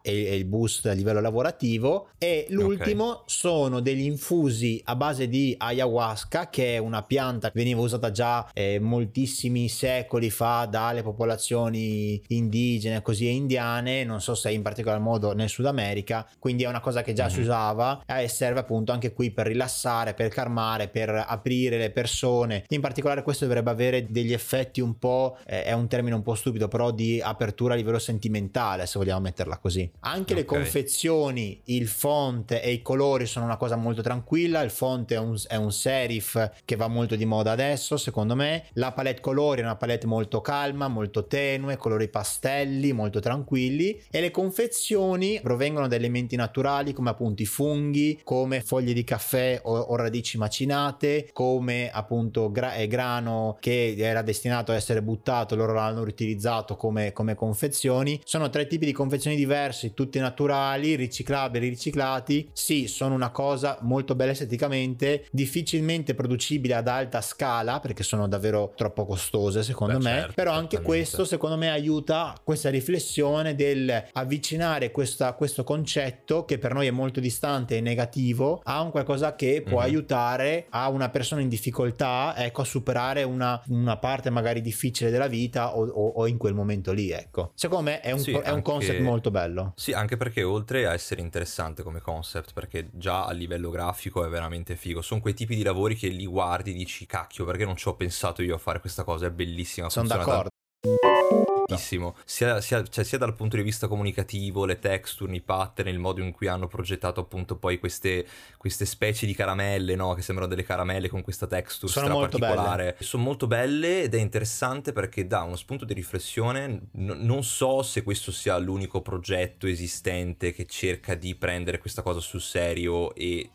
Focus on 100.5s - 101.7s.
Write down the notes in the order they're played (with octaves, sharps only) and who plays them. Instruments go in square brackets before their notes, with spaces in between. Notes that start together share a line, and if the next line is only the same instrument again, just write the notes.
[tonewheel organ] A2 [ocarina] B4
[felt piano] F#4 D5 C6 [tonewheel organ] A5 B5
[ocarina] C#5
[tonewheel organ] G#3 A#3
G4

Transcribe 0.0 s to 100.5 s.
e, e il boost a livello lavorativo. E l'ultimo sono degli infusi a base di ayahuasca, che è una pianta che veniva usata già eh, moltissimi secoli fa dalle popolazioni indigene, così e indiane, non so se in particolar modo nel Sud America, quindi è una cosa che già si usava eh, e serve appunto anche qui per rilassare, per calmare, per aprire le persone. In particolare questo dovrebbe avere degli effetti un po', eh, è un termine un po' stupido, però di apertura a livello sentimentale, se vogliamo metterla così. Anche le Ok. confezioni, il font e i colori sono una cosa molto tranquilla, il font è un, è un serif che va molto di moda adesso, secondo me. La palette colori è una palette molto calma, molto tenue, colori pastelli, molto tranquilli e le confezioni provengono da elementi naturali come appunto i funghi, come foglie di caffè o, o radici macinate, come appunto gra- eh, grano che era destinato a essere buttato, loro l'hanno riutilizzato come, come confezioni. Sono tre tipi di confezioni diversi, tutti naturali, riciclabili, riciclati. Sì, sono una cosa molto bella esteticamente, difficilmente producibile ad alta scala perché sono davvero troppo costose secondo Beh, me, certo, però anche questo secondo me aiuta questa riflessione riflessione del avvicinare questa, questo concetto che per noi è molto distante e negativo a un qualcosa che può mm-hmm. aiutare a una persona in difficoltà ecco, a superare una, una parte magari difficile della vita o, o, o, in quel momento lì. Ecco. Secondo me è un, sì, è un concept molto bello. Sì, anche perché oltre a essere interessante come concept, perché già a livello grafico è veramente figo, sono quei tipi di lavori che li guardi e dici cacchio perché non ci ho pensato io a fare questa cosa, è bellissima, sono funziona d'accordo.